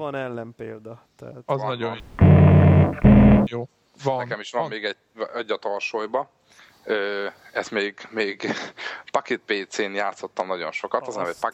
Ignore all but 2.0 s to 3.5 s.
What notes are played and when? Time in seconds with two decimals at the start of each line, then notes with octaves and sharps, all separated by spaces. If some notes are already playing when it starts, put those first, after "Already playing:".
2.21 F#2 D3 D#3
3.04 D1 C3 G#3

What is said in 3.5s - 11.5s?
jó. Van. Nekem is van, van. még egy, egy a tarsolyba, ezt még, még Pocket PC-n játszottam nagyon sokat, az neve